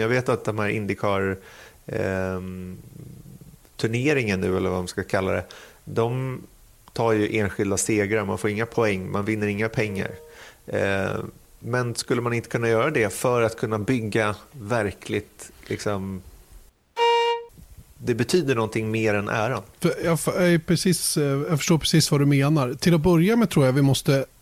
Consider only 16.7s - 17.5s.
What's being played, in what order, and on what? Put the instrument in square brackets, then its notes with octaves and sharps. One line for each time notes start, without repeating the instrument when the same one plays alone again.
[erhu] A#4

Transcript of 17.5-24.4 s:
det betyder någonting mer än äran? Jag, jag, precis, eh, jag förstår precis vad du menar. Till att börja med tror jag vi måste